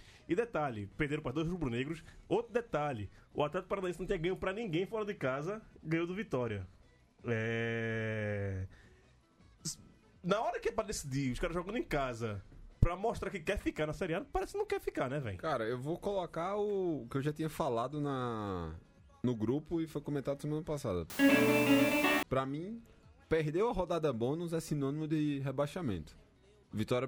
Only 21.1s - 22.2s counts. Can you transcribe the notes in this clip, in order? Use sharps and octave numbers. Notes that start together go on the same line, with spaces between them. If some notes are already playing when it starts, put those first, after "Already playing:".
C#4
B2 A3 D4
D4
C#4
D4
D4
D4 F#4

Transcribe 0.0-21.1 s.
E detalhe, perderam para dois rubro-negros. Outro detalhe, o Atlético Paranaense não tinha ganho para ninguém fora de casa, ganhou do Vitória. É. Na hora que é pra decidir, os caras jogando em casa, pra mostrar que quer ficar na Série A, parece que não quer ficar, né, velho? Cara, eu vou colocar o que eu já tinha falado na no grupo e foi comentado semana passada.